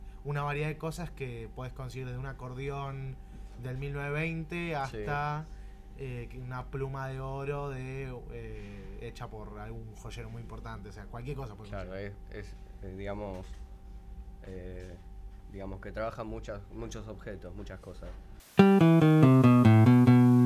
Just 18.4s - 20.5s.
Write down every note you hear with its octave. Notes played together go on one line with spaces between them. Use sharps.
G3
E3
D#3
C3
B2
A2
B2
B2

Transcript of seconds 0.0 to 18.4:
una variedad de cosas que puedes conseguir desde un acordeón del 1920 hasta eh, que una pluma de oro de, eh, hecha por algún joyero muy importante. O sea, cualquier cosa puedes Claro, conseguir. es, es, eh, digamos, eh, digamos que trabajan muchas, muchos objetos, muchas cosas.